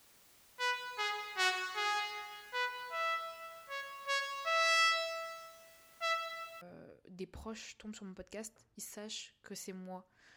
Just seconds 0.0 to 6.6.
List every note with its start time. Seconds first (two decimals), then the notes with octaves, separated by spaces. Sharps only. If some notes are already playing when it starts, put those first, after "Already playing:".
0.60 B4
0.98 G#4
1.38 F#4
1.76 G#4
2.54 B4
2.92 E5
3.70 C#5
4.08 C#5
4.47 E5
6.02 E5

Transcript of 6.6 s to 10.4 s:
des proches tombent sur mon podcast, ils sachent que c'est moi.